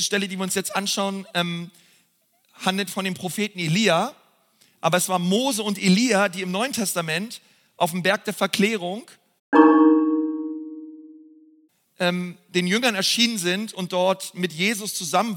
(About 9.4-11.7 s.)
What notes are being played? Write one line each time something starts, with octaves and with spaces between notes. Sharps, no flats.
D4 D#4 A#4 A#5 C#6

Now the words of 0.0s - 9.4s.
Stelle, die wir uns jetzt anschauen, ähm, handelt von dem Propheten Elia aber es war Mose und Elia, die im Neuen Testament auf dem Berg der Verklärung